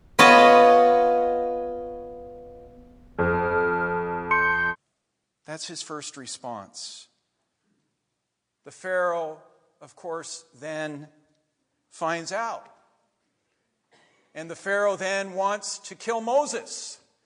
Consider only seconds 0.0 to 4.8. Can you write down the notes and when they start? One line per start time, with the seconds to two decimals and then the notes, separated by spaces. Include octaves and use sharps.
0.19 B3 F4 C#5 D#5 A5
3.19 F2 F6
4.31 C6 G6 C#7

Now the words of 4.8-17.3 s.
That's his first response. The Pharaoh, of course, then finds out. And the Pharaoh then wants to kill Moses.